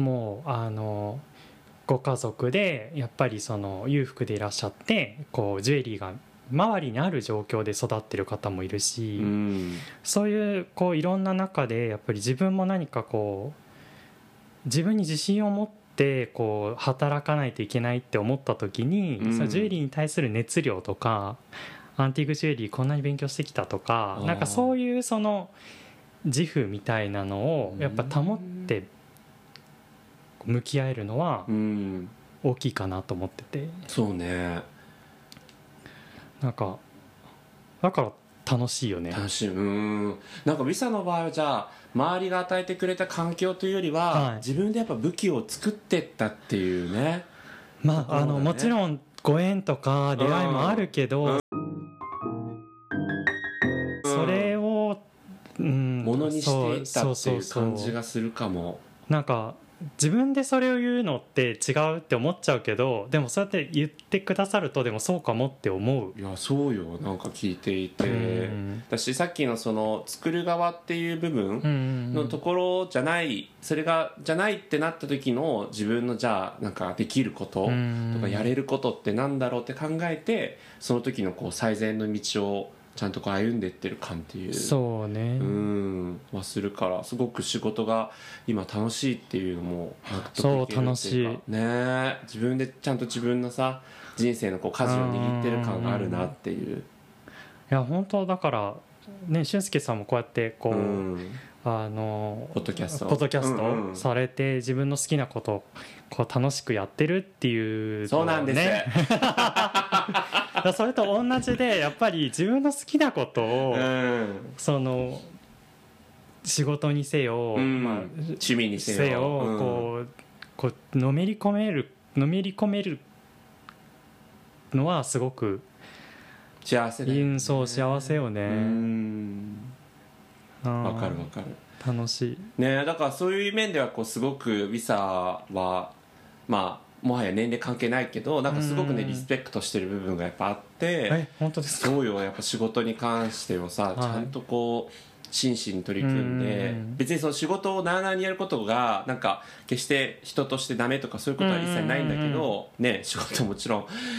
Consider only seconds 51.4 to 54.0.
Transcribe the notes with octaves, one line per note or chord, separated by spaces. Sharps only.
A#1 G#2 D#3 D#6
C6
C#6
C2 A#2 D#6
G1 G2 D#3 G6
G#6
A#6
G#6
F1 F2 C3 A#6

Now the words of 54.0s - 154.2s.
それを、うん、ものにしていったっていう。感じがするかも。なんか自分でそれを言うのって違うって思っちゃうけどでもそうやって言ってくださるとでもそうかもって思う。いやそうよ。なんか聞いていて、うん。私さっきのその作る側っていう部分うん。のところじゃない、それがじゃないってなった時の自分のじゃあなんかできることうん。とかやれることってなんだろうって考えてその時のこう最善の道をちゃんとこう歩んでってる感っていう。そうね、うん。はするからすごく仕事が今楽しいっていうのもそう楽しい。ねえ。自分でちゃんと自分のさ人生のこう舵を握ってる感があるなっていう。いや本当だからね俊介さんもこうやってこう、うん。あのポッドキャスト。ポッドキャスうんうんトされて自分の好きなことをこう楽しくやってるっていうそうなんです、ねだそれと同じでやっぱり自分の好きなことを、うん。その仕事にせよ、うん。まあ、趣味にせよ。こうこうのめり込めるのめり込めるのはすごく幸せだよね。そう幸せようねわかるわかる。楽しい。ねだからそういう面ではこうすごくウィサはまあもはや年齢関係ないけどなんかすごくねうん。リスペクトしてる部分がやっぱあってえ本当ですか？そうよやっぱ仕事に関してはさ、い。ちゃんとこう真摯に取り組んでうん。別にその仕事をなあなあにやることがなんか決して人としてダメとかそういうことは一切ないんだけど、ね仕事もちろん